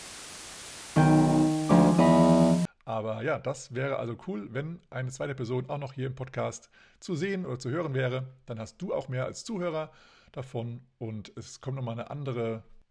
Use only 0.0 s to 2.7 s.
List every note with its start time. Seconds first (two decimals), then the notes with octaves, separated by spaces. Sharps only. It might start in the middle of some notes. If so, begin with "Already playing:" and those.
0.96 B1 D#3 G5
1.69 D2 F3 G#3 D6
1.98 E2 D#5 B5